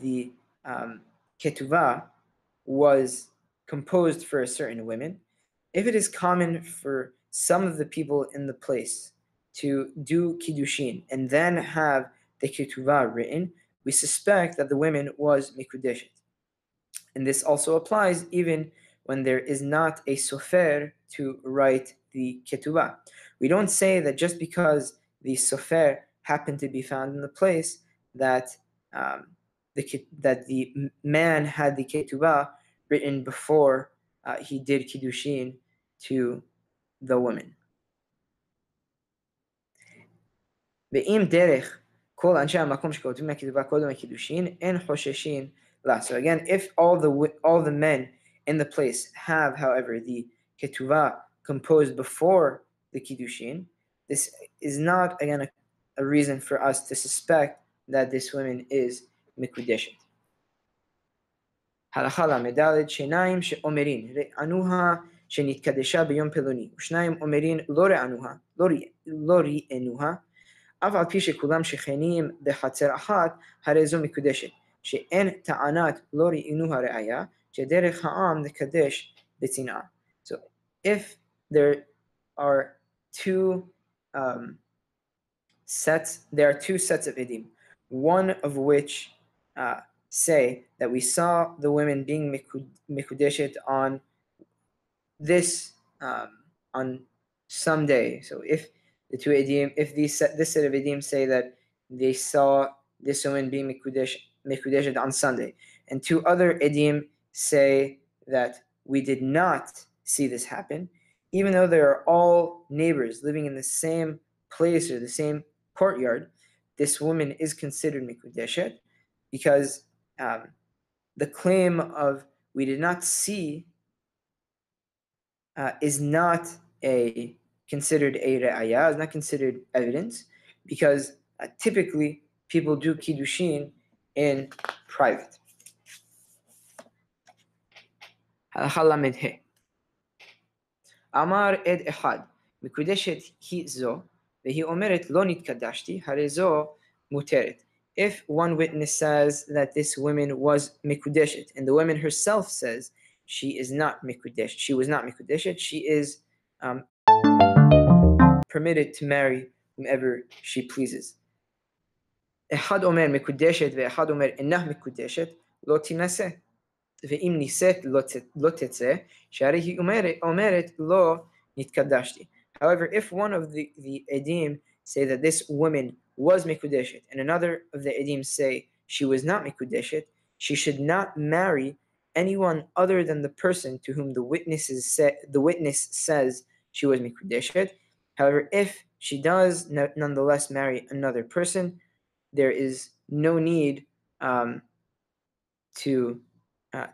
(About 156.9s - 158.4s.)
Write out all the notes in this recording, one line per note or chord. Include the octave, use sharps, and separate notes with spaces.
A2 A5
A3 D4 A5
G2 F5
D3 A3 D4
D2 D#5
C3 F3
D#2
D3 F3 C4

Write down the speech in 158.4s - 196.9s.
permitted to marry whomever she pleases. אחד אומר מקודשת ואחד אומר אינה מקודשת, לא תינשא. ואם נישאת לא תצא, שהרי היא אומרת, אומרת לא נתקדשתי. However, if one of the, the edim say that this woman was mikudeshet and another of the edim say she was not mikudeshet, she should not marry anyone other than the person to whom the witnesses say, the witness says she was mikudeshet. However, if she does nonetheless marry another person, there is no need um, to uh,